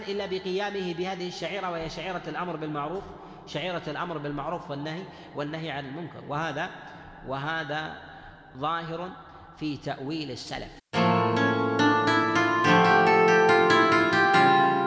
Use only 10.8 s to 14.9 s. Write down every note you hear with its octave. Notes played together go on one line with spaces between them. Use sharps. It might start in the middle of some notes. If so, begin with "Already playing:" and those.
A2 F3 A3 A#3
C#4
D4
E4
F4
D3 F3 A3 G4
G4
A4
G4
F4
E4
F4
G4
C#3 G3 F4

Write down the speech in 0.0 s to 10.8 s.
إلا بقيامه بهذه الشعيرة وهي شعيرة الأمر بالمعروف شعيرة الأمر بالمعروف والنهي والنهي عن المنكر. وهذا وهذا ظاهر في تأويل السلف.